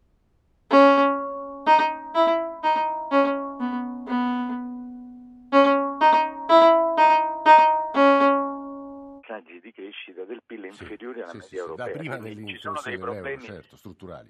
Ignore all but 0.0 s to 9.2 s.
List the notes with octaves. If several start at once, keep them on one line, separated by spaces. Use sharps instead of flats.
C#4
D#4
E4
D#4
C#4
B3
B3
C#4
D#4
E4
D#4
D#4
C#4